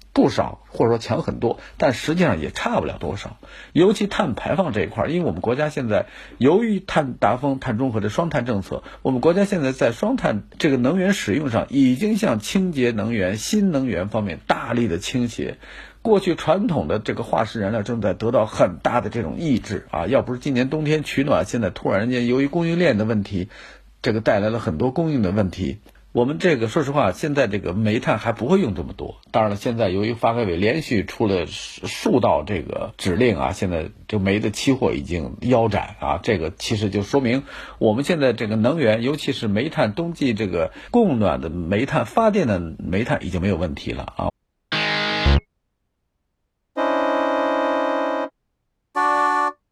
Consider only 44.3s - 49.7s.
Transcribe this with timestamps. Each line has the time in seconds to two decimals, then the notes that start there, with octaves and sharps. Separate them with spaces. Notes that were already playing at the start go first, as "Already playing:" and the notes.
44.73 D#3 G#3
45.26 C#2
46.77 C#4 D4 E4 C5 D#5
48.96 D4 F#4 D5